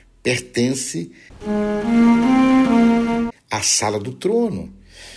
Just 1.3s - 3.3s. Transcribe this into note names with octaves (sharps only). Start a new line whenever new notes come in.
G#3
A#3
C4
A#3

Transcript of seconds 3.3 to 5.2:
à sala do trono.